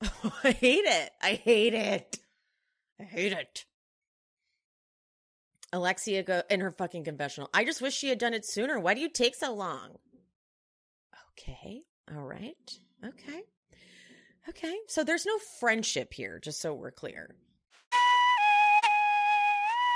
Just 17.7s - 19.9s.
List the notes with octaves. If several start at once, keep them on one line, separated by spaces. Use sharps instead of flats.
B5
G#5
A#5
G#5
B5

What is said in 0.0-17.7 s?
I hate it. I hate it. I hate it. Alexia go in her fucking confessional. I just wish she had done it sooner. Why do you take so long? Okay. All right. Okay. Okay. So there's no friendship here, just so we're clear.